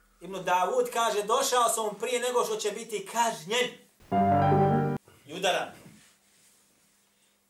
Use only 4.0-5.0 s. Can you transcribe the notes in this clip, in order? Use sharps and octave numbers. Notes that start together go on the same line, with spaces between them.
G2 F5
D3
G5
G3
A#3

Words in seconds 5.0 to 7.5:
i udaran.